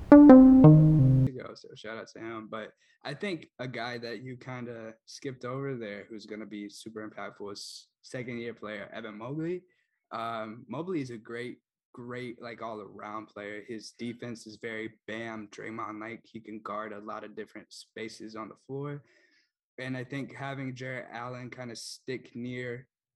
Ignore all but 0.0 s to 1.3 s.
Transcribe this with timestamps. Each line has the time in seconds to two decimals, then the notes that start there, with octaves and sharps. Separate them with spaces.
0.12 D4
0.29 C4
0.64 D#3
0.99 C3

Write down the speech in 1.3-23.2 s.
ago, so shout out to him. But I think a guy that you kind of skipped over there, who's going to be super impactful, is second year player Evan Mobley. Um, Mobley is a great great like all around player. His defense is very bam Draymond like. He can guard a lot of different spaces on the floor. And I think having Jarrett Allen kind of stick near